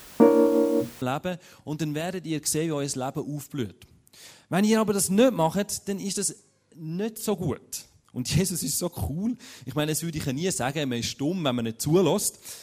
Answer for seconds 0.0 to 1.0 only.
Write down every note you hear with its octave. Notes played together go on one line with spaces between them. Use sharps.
A#3 D4 E4 A#4 C#5